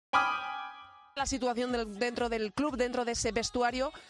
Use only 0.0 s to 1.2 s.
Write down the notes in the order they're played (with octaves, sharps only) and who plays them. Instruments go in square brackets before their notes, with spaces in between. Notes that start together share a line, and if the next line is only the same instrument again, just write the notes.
[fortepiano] G5 G#5 B5 D6 D#6 F6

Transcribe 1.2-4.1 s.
la situación dentro del club, dentro de ese vestuario,